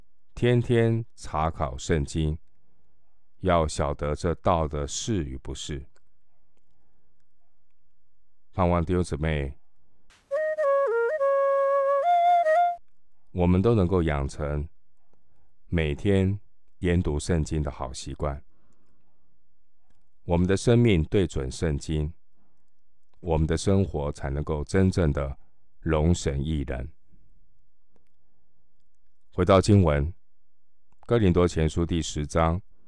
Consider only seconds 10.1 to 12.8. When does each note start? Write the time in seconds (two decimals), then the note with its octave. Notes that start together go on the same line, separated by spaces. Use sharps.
10.31 C#5
10.36 D#5
10.57 D#5
10.63 C#5
10.87 G#4
10.91 A#4
11.09 D#5
11.19 C#5
12.03 F5
12.44 D#5
12.56 F5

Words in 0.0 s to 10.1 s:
天天查考圣经，要晓得这道的是与不是。盼望弟兄姊妹，